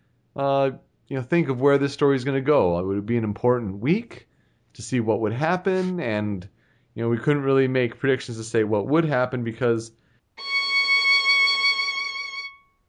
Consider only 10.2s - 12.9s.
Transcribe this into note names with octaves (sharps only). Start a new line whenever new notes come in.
C#6 C#7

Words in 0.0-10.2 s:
uh, you know, think of where this story is going to go. It would be an important week to see what would happen. And, you know, we couldn't really make predictions to say what would happen because